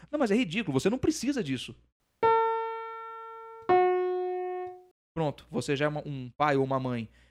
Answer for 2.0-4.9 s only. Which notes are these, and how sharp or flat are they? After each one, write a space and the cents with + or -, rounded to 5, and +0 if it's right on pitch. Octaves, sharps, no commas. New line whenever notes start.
A4 +45
F#4 -30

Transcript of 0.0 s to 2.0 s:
Não, mas é ridículo, você não precisa disso.